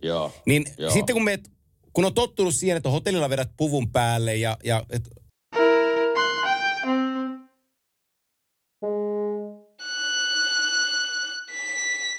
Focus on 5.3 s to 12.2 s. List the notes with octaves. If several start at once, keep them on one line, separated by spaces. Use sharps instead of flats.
E4 A#4
C6 F#6
G5
C4
G#3
F#6
B6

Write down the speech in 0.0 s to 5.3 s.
Joo, Niin joo. sitten kun meet, kun on tottunut siihen, että hotellilla vedät puvun päälle ja, ja et